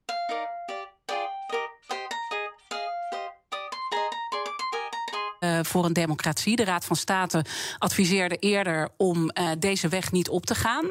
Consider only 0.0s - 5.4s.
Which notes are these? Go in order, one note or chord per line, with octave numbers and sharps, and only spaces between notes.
F5
D#4 A#4 D5
G4 D5
F4 G#4 D5 G5
G4 A#4 D#5
G4 C5 D#5 G5
A#5
G#4 D#5
G#4 D#5 F5
G4 C5 D#5
G4 D5 D#6
C6
G#4 C5 D#5 A#5
A#5
G#4 D5 C6
D6
C6
G4 A#4 D#5 G#5
A#5
A#5
G#4 D#5 C6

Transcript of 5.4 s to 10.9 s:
voor een democratie. De Raad van State adviseerde eerder om deze weg niet op te gaan.